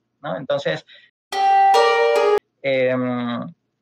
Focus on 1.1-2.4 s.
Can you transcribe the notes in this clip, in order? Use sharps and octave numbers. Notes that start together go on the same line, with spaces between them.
G4
A#4 D5
G#4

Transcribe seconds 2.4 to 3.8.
em,